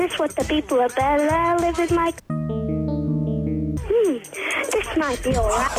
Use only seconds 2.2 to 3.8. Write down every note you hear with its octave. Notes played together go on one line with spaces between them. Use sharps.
D#2 D#5
A3
D#3
D4
D#2
A3
D#3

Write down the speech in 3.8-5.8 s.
Hmm, this might be alright.